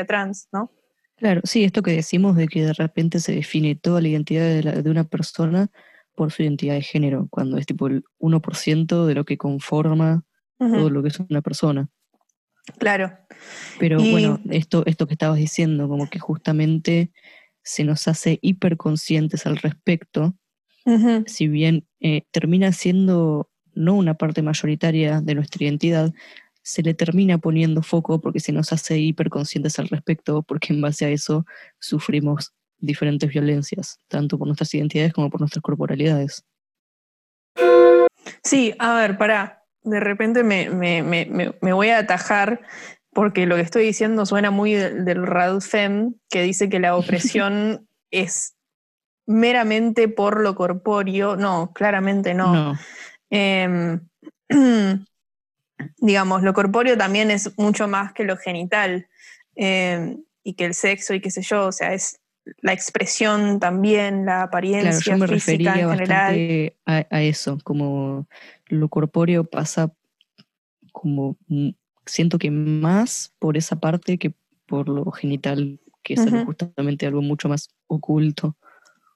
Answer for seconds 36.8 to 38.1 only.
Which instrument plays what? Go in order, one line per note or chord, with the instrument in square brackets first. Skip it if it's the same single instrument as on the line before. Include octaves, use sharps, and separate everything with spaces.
[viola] F4 [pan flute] B4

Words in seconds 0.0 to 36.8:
trans, ¿no? Claro, sí, esto que decimos de que de repente se define toda la identidad de, una persona por su identidad de género, cuando es tipo el 1% de lo que conforma todo lo que es una persona. Claro. Pero bueno, esto, esto que estabas diciendo, como que justamente se nos hace hiperconscientes al respecto, si bien eh, termina siendo no una parte mayoritaria de nuestra identidad, se le termina poniendo foco porque se nos hace hiperconscientes al respecto, porque en base a eso sufrimos diferentes violencias, tanto por nuestras identidades como por nuestras corporalidades.